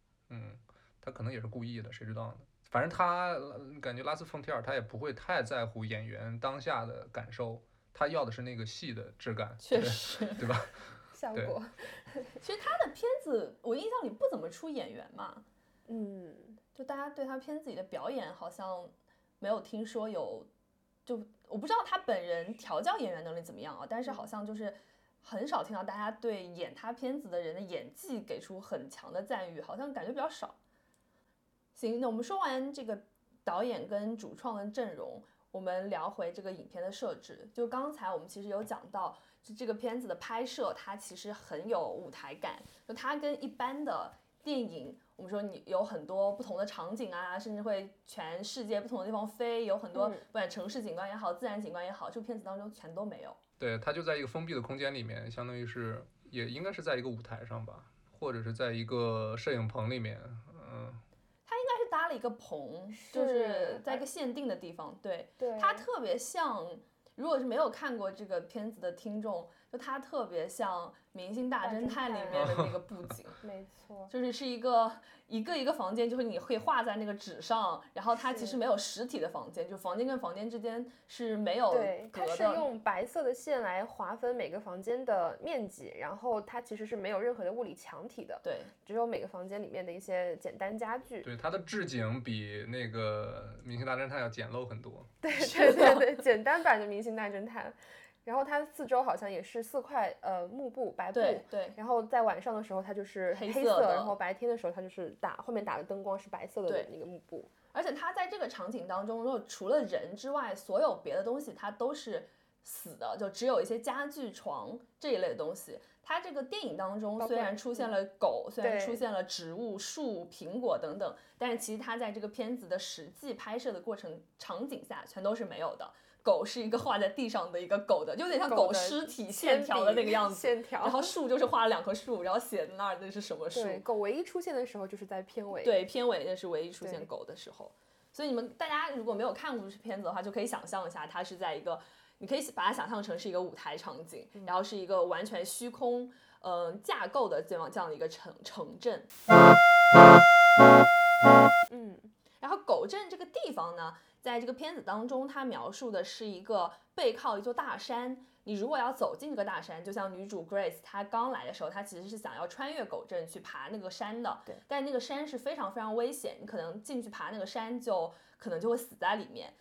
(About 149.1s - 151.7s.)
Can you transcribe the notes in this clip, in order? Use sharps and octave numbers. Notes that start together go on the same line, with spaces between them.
C#3 F3 A3 F5
C#3 F3 A3
B2 A3 C#4
B2 A3 C#4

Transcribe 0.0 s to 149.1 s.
嗯，他可能也是故意的，谁知道呢？反正他呃感觉拉斯冯提尔他也不会太在乎演员当下的感受，他要的是那个戏的质感，确实， 对吧？对。效果，其实他的片子我印象里不怎么出演员嘛，嗯，就大家对他片子里的表演好像没有听说有，就我不知道他本人调教演员能力怎么样啊，但是好像就是很少听到大家对演他片子的人的演技给出很强的赞誉，好像感觉比较少。行，那我们说完这个导演跟主创的阵容，我们聊回这个影片的设置。就刚才我们其实有讲到，就这个片子的拍摄，它其实很有舞台感，就它跟一般的电影，我们说你有很多不同的场景啊，甚至会全世界不同的地方飞，有很多嗯不管城市景观也好，自然景观也好，这个片子当中全都没有。对，它就在一个封闭的空间里面，相当于是也应该是在一个舞台上吧，或者是在一个摄影棚里面，嗯，它应该是搭了一个棚，就是在一个限定的地方，对，对，它特别像，如果是没有看过这个片子的听众，就它特别像《明星大侦探》里面的那个 布景，没错，就是是一个一个一个房间，就是你可以画在那个纸上，然后它其实没有实体的房间，就房间跟房间之间是没有对，它是。用白色的线来划分每个房间的面积，然后它其实是没有任何的物理墙体的，对，只有每个房间里面的一些简单家具。对，它的置景比那个《明星大侦探》要简陋很多。对 对对对，简单版的《明星大侦探》，然后它四周好像也是四块呃幕布白布，对对然后在晚上的时候它就是黑黑色的然后白天的时候它就是打后面打的灯光是白色的对那个幕布。而且它在这个场景当中，如果除了人之外，所有别的东西它都是死的，就只有一些家具、床这一类的东西。它这个电影当中虽然出现了狗，虽然出现了植物、树、苹果等等，但是其实它在这个片子的实际拍摄的过程场景下全都是没有的。狗是一个画在地上的一个狗的，就有点像狗尸体线条的那个样子。线条，然后树就是画了两棵树，然后写在那儿那是什么树？对狗唯一出现的时候就是在片尾。对，片尾那是唯一出现狗的时候。所以你们大家如果没有看过这片子的话，就可以想象一下，它是在一个，你可以把它想象成是一个舞台场景，然后是一个完全虚空，嗯、架构的这样这样的一个城城镇。